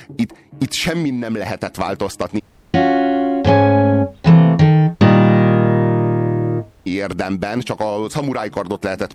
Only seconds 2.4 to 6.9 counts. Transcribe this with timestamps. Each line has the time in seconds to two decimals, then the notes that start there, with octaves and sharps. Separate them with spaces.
2.74 C#4 F4 F#4
3.44 G#2 A3 C#4 G#5
4.24 C3 E3 A3 A#3
4.59 D#3 A4
5.01 A#2 D#3 G3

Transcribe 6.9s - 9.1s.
érdemben, csak a szamurájkardot lehetett